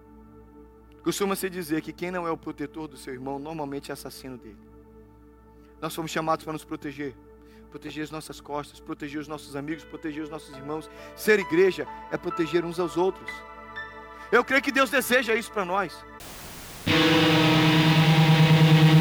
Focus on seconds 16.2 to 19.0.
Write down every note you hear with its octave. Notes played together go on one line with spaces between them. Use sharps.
D#3 E3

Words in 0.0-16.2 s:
Costuma-se dizer que quem não é o protetor do seu irmão normalmente é assassino dele. Nós fomos chamados para nos proteger, proteger as nossas costas, proteger os nossos amigos, proteger os nossos irmãos. Ser igreja é proteger uns aos outros. Eu creio que Deus deseja isso para nós.